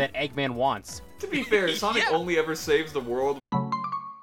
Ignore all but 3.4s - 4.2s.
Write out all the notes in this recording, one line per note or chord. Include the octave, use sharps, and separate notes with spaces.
C#3 F#3 A3 B5
C6
D6
C#6